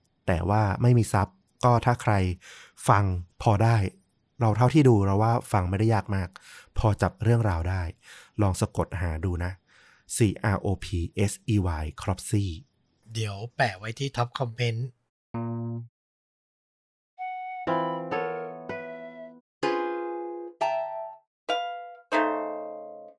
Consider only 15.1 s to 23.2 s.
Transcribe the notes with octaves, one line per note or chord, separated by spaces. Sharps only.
A#2
F#5
E3 C4 F4 B5
B3 A4 A#4 C#5
B4 E5
C#4 F4 G#4 B4 C5
E5 G5 A5 A#5
B4 F5
C#3 A3 D#4 C5